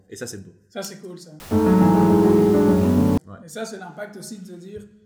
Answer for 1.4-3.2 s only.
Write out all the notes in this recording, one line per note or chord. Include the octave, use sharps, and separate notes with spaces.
G#2 A3
F#3
E3
G#3
G#2 G#3
F#4
E3
D4
F#2 C#4
B3
D3 A3